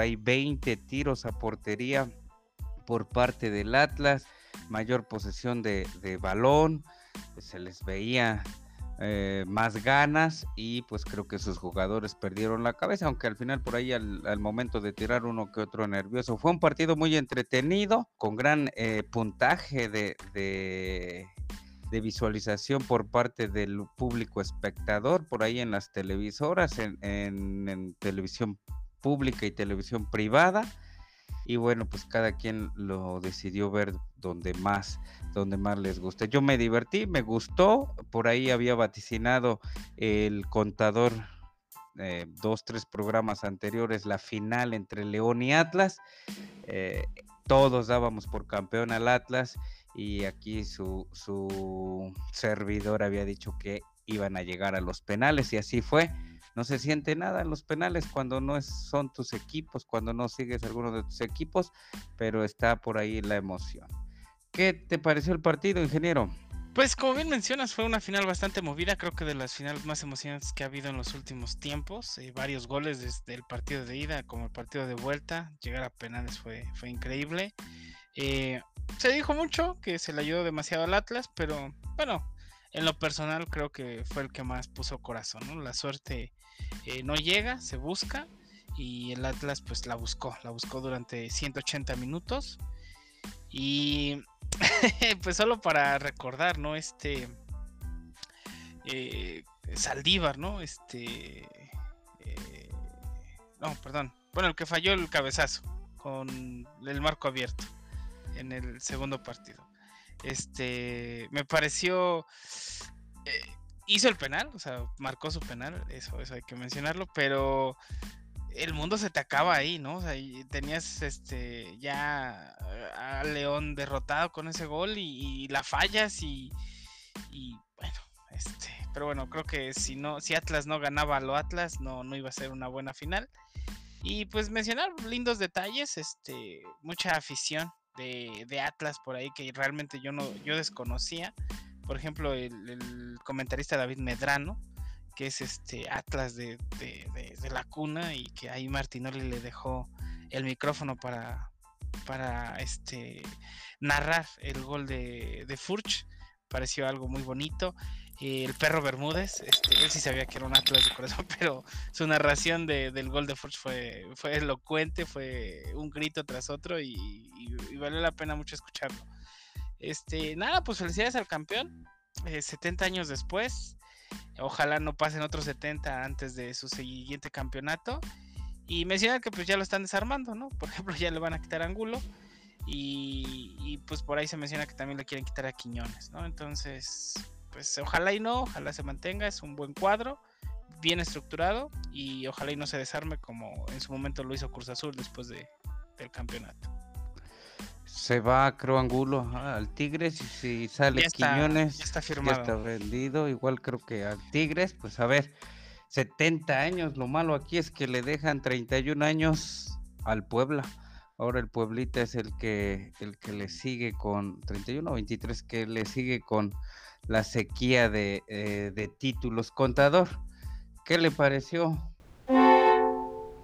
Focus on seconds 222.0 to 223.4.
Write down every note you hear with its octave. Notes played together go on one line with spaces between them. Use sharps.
C4 F#4 A4